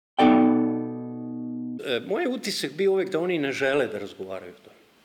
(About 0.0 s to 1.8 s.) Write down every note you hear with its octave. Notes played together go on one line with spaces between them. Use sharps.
B2 B3 D#4 A4 D5 G5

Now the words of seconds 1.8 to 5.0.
E, moj utisak bio uvek da oni ne žele da razgovaraju o to.